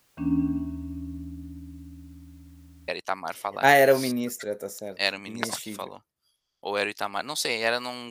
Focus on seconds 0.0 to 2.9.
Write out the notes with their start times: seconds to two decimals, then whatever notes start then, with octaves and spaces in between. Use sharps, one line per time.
0.17 D#2 E3 A#3 C#4 D4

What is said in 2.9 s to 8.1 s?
era Itamar falar. Ah, era o ministro, tá certo. Era o ministro imexível. que falou. Ou era o Itamar, não sei, era num